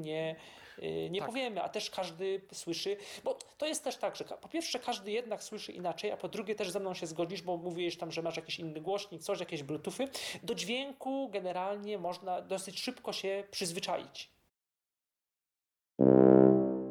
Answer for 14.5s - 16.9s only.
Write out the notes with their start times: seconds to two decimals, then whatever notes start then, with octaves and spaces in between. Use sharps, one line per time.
15.99 C2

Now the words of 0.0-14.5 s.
nie, nie tak. powiemy, a też każdy słyszy, bo to jest też tak, że po pierwsze każdy jednak słyszy inaczej, a po drugie też ze mną się zgodzisz, bo mówisz tam, że masz jakiś inny głośnik, coś, jakieś bluetoothy. Do dźwięku generalnie można dosyć szybko się przyzwyczaić.